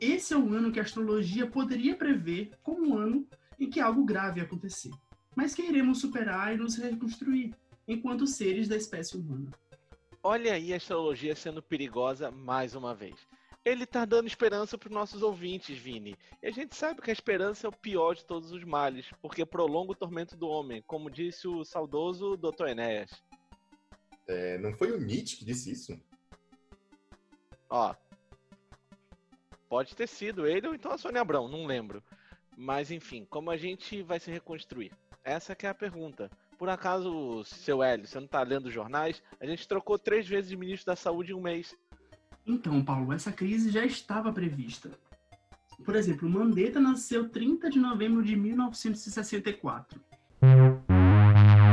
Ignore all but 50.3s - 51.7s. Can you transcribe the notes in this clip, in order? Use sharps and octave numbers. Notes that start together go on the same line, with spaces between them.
C3
F#2
G#2
G#2